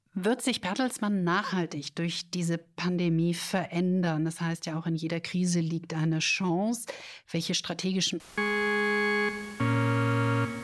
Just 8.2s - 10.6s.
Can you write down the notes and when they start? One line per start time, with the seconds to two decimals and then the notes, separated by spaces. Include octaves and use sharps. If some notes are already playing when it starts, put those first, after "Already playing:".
8.38 G#3 G#4 C#6
9.60 A#2 C#4